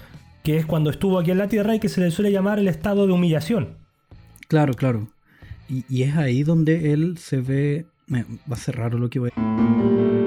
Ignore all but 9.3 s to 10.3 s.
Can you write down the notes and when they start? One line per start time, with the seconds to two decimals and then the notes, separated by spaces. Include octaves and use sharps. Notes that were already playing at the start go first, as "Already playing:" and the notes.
9.37 A2
9.58 A#2
9.78 G3
9.98 A3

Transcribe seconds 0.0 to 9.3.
que es cuando estuvo aquí en la tierra y que se le suele llamar el estado de humillación. Claro, claro. Y, y es ahí donde Él se ve, va a ser raro lo que voy